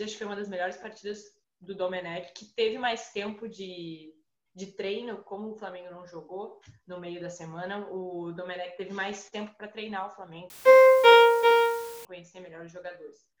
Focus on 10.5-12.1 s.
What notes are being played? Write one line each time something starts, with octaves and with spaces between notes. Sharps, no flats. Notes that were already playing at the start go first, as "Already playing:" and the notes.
C5
A#4
A#4